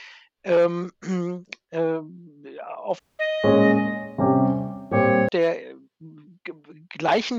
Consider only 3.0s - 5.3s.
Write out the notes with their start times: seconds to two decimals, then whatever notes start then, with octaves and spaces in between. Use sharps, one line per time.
3.19 D#5
3.44 A#2 G#3 C#4 G#4 C#5
4.18 C3 G3 C#4 G4
4.91 A#2 G3 C4 G4 C#5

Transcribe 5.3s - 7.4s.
der gleichen